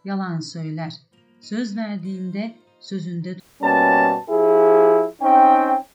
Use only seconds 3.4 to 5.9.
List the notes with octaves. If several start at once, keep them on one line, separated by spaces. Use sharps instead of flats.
B2 G3 A#3 C#4 A5
F3 E4 G4 G#4
C4 C#4 D#4 G5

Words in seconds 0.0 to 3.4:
yalan söyler, söz verdiğinde sözünde